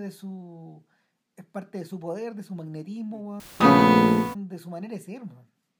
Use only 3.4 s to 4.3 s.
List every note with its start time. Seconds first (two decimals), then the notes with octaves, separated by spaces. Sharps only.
3.60 A#1 C#3 A3 B3 C#5 D#6